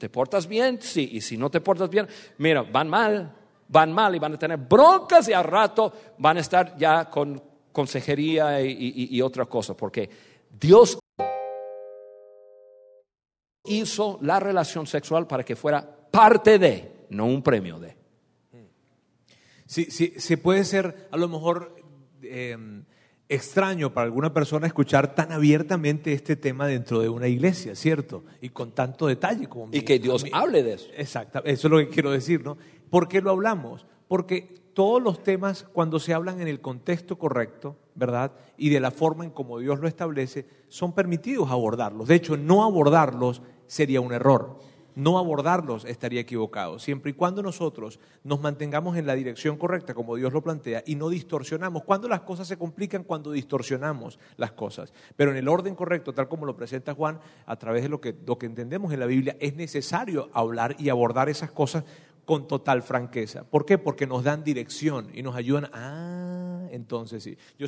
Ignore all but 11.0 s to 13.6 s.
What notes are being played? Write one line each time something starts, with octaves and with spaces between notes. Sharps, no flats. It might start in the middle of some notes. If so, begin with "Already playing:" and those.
G#4 C5 D#5 G5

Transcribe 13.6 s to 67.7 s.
hizo la relación sexual para que fuera parte de, no un premio de. Sí, sí, puede ser a lo mejor eh, extraño para alguna persona escuchar tan abiertamente este tema dentro de una iglesia, ¿cierto? Y con tanto detalle como Y que Dios hable de eso. Exacto, eso es lo que quiero decir, ¿no? ¿Por qué lo hablamos? Porque todos los temas, cuando se hablan en el contexto correcto, ¿verdad? Y de la forma en como Dios lo establece, son permitidos abordarlos. De hecho, no abordarlos sería un error no abordarlos estaría equivocado, siempre y cuando nosotros nos mantengamos en la dirección correcta, como Dios lo plantea, y no distorsionamos. Cuando las cosas se complican, cuando distorsionamos las cosas. Pero en el orden correcto, tal como lo presenta Juan, a través de lo que, lo que entendemos en la Biblia, es necesario hablar y abordar esas cosas con total franqueza. ¿Por qué? Porque nos dan dirección y nos ayudan. Ah, entonces sí. Yo